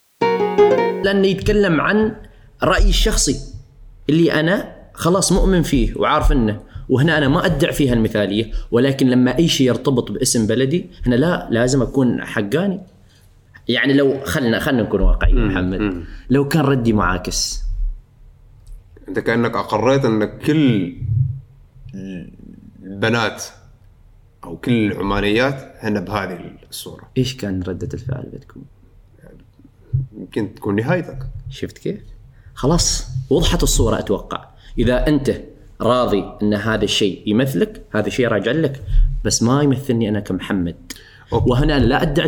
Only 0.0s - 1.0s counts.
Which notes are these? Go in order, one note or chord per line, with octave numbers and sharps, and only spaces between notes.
F#3 A#4
G#4
F4 G#4
C5
A#4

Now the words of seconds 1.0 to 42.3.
لأنه يتكلم عن رأيي الشخصي اللي أنا خلاص مؤمن فيه وعارف إنه. وهنا أنا ما أدعي فيها المثالية ولكن لما أي شيء يرتبط باسم بلدي هنا لا لازم أكون حقاني. يعني لو خلنا خلنا نكون واقعيين محمد. لو كان ردي معاكس. أنت كأنك أقريت إن كل البنات أو كل العمانيات هن بهذه الصورة إيش كان ردة الفعل بتكون؟ يمكن تكون نهايتك شفت كيف؟ خلاص وضحت الصورة أتوقع إذا أنت راضي أن هذا الشيء يمثلك هذا الشيء راجع لك بس ما يمثلني أنا كمحمد أوكي. وهنا أنا لا أدعي